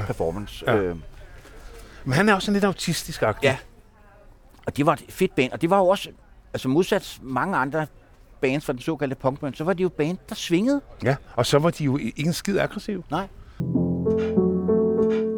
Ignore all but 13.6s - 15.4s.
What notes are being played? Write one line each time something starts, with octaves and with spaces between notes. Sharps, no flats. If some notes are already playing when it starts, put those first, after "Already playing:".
Already playing: F1 E3
F2
A3
F#3
A3
A3